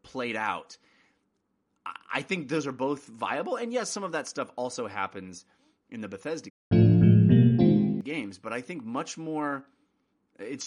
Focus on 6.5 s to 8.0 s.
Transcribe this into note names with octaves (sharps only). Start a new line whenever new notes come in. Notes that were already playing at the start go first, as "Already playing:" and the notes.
A2 F3 A3 D4 F4
A2 F3 G#3
B2 G3 A#3
D#3 G#3 C4 F4